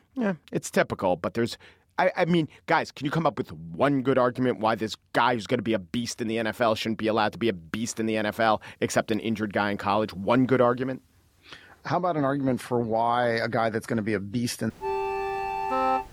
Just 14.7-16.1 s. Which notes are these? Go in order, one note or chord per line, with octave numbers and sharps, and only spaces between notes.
G4 A5
C4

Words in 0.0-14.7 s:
Yeah, it's typical, but there's I, I, mean, guys, can you come up with one good argument why this guy who's going to be a beast in the NFL shouldn't be allowed to be a beast in the NFL, except an injured guy in college? One good argument? How about an argument for why a guy that's going to be a beast in